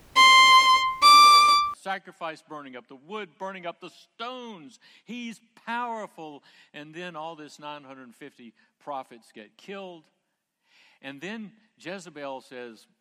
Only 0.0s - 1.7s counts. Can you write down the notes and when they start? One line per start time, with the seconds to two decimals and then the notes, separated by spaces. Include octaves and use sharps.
0.16 C6
1.03 D6